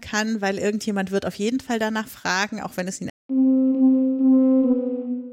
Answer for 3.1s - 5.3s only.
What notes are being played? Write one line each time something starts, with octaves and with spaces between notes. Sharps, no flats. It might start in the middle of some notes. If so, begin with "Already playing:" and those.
C4
C4
C4
B3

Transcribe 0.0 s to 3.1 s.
kann, weil irgendjemand wird auf jeden Fall danach fragen, auch wenn es ihn